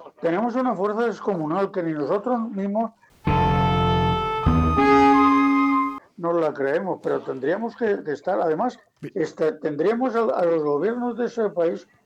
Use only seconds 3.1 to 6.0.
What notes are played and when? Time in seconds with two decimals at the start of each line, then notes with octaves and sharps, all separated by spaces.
3.27 F1 F2 D3 A4
4.46 D#2 B3 D#6
4.78 C#4 G#4
5.14 C6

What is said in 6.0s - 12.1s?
no la creemos, pero tendríamos que, estar, además, este, tendríamos a, los gobiernos de ese país